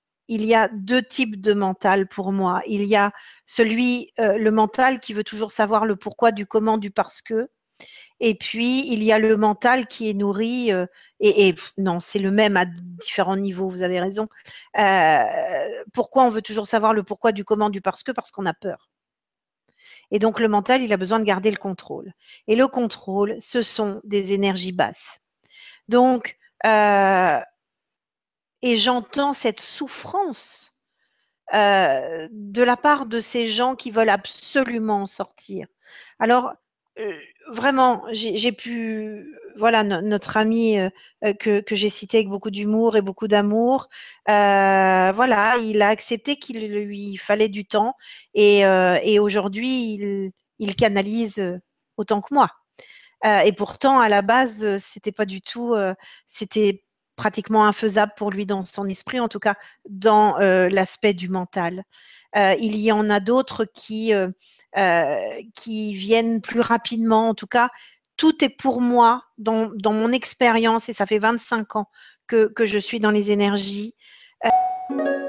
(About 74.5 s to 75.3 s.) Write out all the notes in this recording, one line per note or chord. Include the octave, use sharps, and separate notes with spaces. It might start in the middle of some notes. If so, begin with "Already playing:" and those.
Already playing: F#5
C#4 F#4 B4
D#5
C#5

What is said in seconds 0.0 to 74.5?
il y a deux types de mental pour moi. Il y a celui, euh, le mental qui veut toujours savoir le pourquoi, du comment, du parce que. Et puis, il y a le mental qui est nourri, euh, et, non, c'est le même à différents niveaux, vous avez raison. Euh, pourquoi on veut toujours savoir le pourquoi, du comment, du parce que? Parce qu'on a peur. Et donc, le mental, il a besoin de garder le contrôle. Et le contrôle, ce sont des énergies basses. Donc, et j'entends cette souffrance euh, de la part de ces gens qui veulent absolument en sortir. Alors, euh, vraiment, j'ai pu, voilà, notre ami euh, que, j'ai cité avec beaucoup d'humour et beaucoup d'amour, voilà, il a accepté qu'il lui fallait du temps et, aujourd'hui, il, il, canalise autant que moi. et pourtant, à la base, c'était pas du tout, c'était pratiquement infaisable pour lui dans son esprit, en tout cas dans euh, l'aspect du mental. Euh, il y en a d'autres qui, euh, qui viennent plus rapidement. En tout cas, tout est pour moi, dans, dans mon expérience, et ça fait 25 ans que, que je suis dans les énergies,